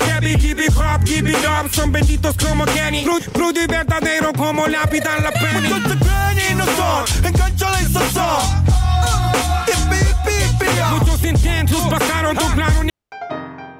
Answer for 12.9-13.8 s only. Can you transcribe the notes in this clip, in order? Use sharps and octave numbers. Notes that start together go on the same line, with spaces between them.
G5
F5
F2 C3 D#3 D#5
G5